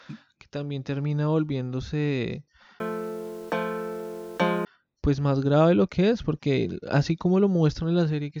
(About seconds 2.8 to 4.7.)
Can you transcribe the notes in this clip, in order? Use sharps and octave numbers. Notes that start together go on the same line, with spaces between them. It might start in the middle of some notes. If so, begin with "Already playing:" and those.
Already playing: F3 A3
F3 A3
F3 G#3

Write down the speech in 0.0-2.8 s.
que también termina volviéndose